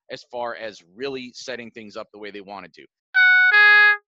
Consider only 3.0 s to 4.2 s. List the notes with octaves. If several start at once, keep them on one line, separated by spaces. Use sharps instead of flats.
F#5
G#4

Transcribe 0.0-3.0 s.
as far as really setting things up the way they wanted to.